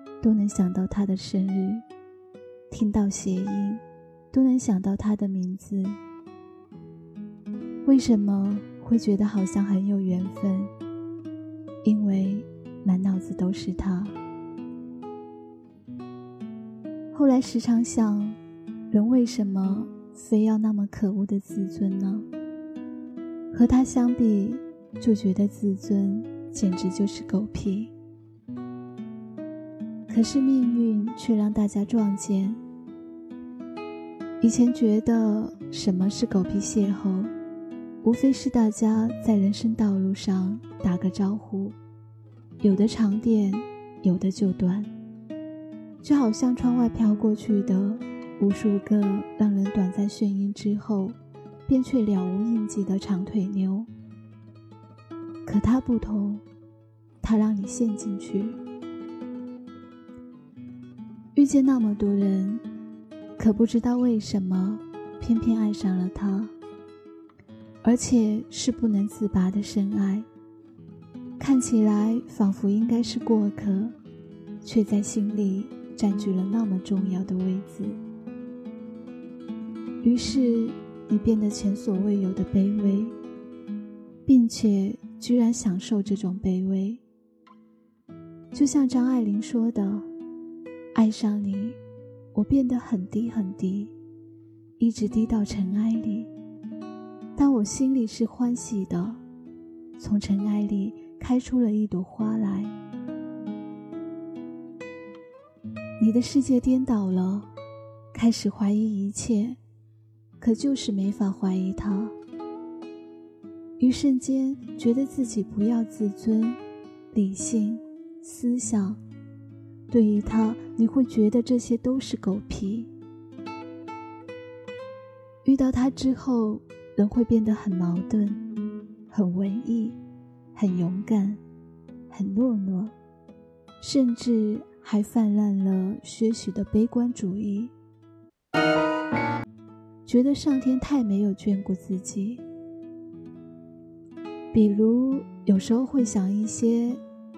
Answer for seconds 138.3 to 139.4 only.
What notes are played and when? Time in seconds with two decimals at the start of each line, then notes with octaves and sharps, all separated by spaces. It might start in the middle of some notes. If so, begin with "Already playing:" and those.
138.54 D#3 E3 D#4 D#5 F#5 F6
138.76 B4 A#5
139.12 A#2 C#4 D4 C#7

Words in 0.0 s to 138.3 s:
都能想到她的生日，听到谐音都能想到她的名字。为什么会觉得好像很有缘分？因为满脑子都是他。后来时常想，人为什么非要那么可恶的自尊呢？和他相比，就觉得自尊简直就是狗屁。可是命运却让大家撞见。以前觉得什么是狗屁邂逅？无非是大家在人生道路上打个招呼，有的长点，有的就短，就好像窗外飘过去的无数个让人短暂眩晕之后，便却了无印记的长腿妞。可他不同，他让你陷进去，遇见那么多人，可不知道为什么，偏偏爱上了他。而且是不能自拔的深爱，看起来仿佛应该是过客，却在心里占据了那么重要的位置。于是你变得前所未有的卑微，并且居然享受这种卑微。就像张爱玲说的：“爱上你，我变得很低很低，一直低到尘埃里。”但我心里是欢喜的，从尘埃里开出了一朵花来。你的世界颠倒了，开始怀疑一切，可就是没法怀疑他。一瞬间觉得自己不要自尊、理性、思想，对于他，你会觉得这些都是狗屁。遇到他之后。人会变得很矛盾，很文艺，很勇敢，很懦弱，甚至还泛滥了些许的悲观主义，